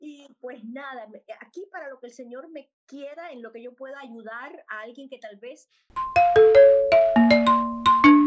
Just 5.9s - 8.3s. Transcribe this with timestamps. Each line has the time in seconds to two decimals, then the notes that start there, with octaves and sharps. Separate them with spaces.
5.96 C6
6.16 F5
6.36 A4
6.55 C#5
6.92 E5
7.16 A#3
7.31 D5
7.47 C6
7.86 C6
8.04 D4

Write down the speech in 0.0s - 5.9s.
Y pues nada, aquí para lo que el Señor me quiera, en lo que yo pueda ayudar a alguien que tal vez